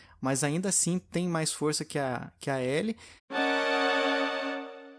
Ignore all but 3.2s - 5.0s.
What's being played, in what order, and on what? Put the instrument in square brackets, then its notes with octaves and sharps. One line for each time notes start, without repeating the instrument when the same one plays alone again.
[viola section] C#4 A#4 D5 D#5 F#5 A5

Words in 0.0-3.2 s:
mas ainda assim tem mais força que a, que a Ellie